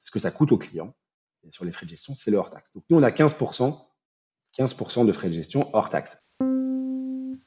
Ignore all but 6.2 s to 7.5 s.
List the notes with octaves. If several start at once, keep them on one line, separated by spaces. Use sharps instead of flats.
C4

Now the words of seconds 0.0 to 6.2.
Ce que ça coûte au client, sur les frais de gestion, c'est le hors taxe. Donc, nous, on a 15%, 15% de frais de gestion hors taxe.